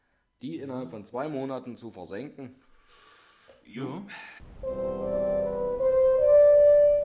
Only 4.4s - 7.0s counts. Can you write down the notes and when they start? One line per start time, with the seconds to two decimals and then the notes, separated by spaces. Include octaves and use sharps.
4.63 E2 B2 G3 C4 C5
5.02 D5
5.41 B4
5.80 C5
6.19 D5